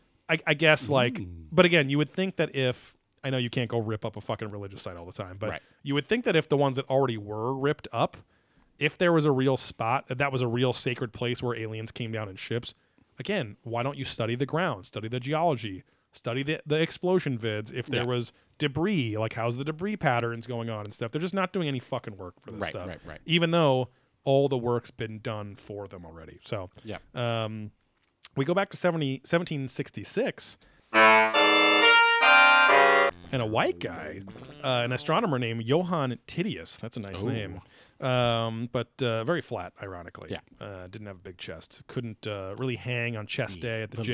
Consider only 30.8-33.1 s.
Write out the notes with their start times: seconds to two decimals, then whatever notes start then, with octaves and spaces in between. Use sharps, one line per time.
30.94 A2
31.34 G#2 B2 A4 D5 F5
31.82 A#4
32.21 C4 D4 D#5 F5 G5
32.68 G2 C#3 D5